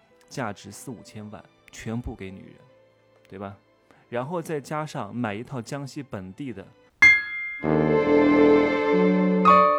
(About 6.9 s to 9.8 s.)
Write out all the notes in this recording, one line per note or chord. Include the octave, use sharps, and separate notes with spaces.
G#6 C7
D#2 D4 A4 C5
E1
F#3
D5 C#6 D#6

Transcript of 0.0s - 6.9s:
价值四五千万，全部给女人，对吧？然后再加上买一套江西本地的，